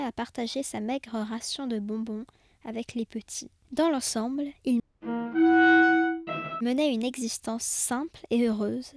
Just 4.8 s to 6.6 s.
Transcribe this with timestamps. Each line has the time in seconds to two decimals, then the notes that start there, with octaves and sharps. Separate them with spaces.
5.04 A#3
5.36 E4 F#5
6.28 E5